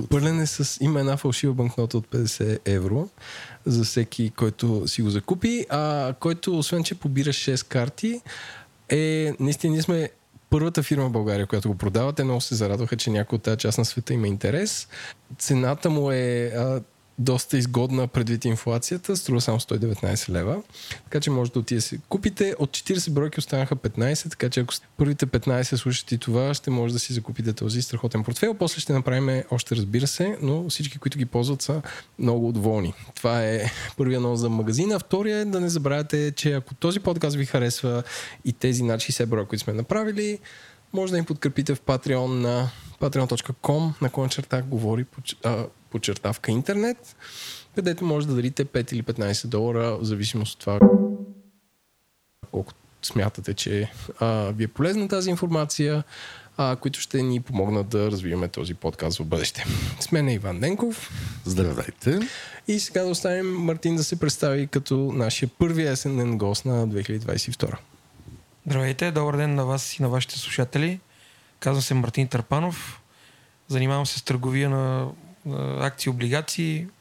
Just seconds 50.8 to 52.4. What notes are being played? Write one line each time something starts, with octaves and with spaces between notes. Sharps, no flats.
G3 G#3 B4